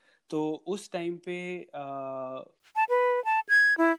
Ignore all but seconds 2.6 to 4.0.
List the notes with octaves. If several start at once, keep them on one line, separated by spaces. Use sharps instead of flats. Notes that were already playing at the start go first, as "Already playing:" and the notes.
A5
B4
A5
G#6
E4